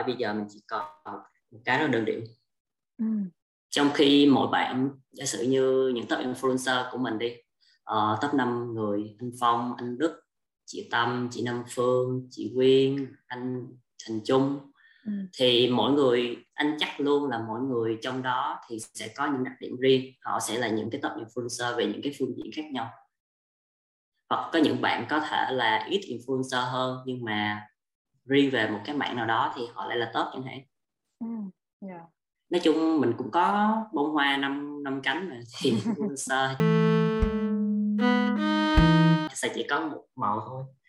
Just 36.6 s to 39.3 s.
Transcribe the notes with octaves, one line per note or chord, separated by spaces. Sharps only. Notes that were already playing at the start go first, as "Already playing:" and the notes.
Already playing: E3 A3
G#3
B3
D#4
E3